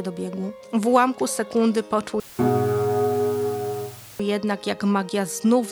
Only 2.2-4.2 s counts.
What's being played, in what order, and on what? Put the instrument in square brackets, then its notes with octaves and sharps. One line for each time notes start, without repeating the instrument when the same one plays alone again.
[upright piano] G#2 B2 [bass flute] G#4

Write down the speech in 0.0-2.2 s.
do biegu. W ułamku sekundy poczuł